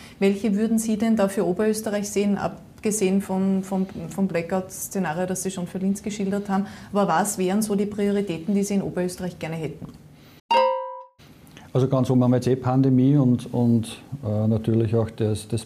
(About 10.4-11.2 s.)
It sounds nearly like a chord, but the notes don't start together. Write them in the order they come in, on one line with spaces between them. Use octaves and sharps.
A#5 C5 B5